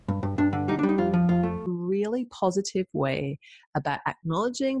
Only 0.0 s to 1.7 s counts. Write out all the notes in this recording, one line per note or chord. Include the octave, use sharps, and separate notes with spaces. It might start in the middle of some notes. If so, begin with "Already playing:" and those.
G2
G2
G2 D4
D3
G3 D#4
D4
G3
D#4
F2 F4
F3
F2 F4
A3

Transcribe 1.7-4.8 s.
really positive way about acknowledging